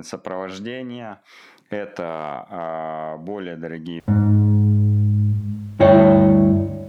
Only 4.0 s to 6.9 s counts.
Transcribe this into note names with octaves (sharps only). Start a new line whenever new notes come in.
G#2
D2 G2 E4 C#5 G5